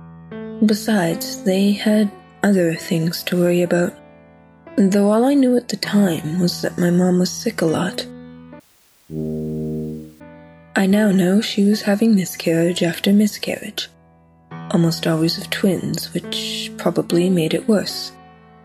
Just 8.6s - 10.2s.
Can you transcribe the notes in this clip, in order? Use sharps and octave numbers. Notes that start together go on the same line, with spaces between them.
D#2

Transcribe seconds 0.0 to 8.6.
Besides, they had other things to worry about. Though all I knew at the time was that my mom was sick a lot